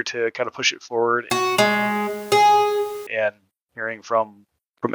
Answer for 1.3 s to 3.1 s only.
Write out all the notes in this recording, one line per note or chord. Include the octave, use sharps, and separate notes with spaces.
F#4
G#3
G#4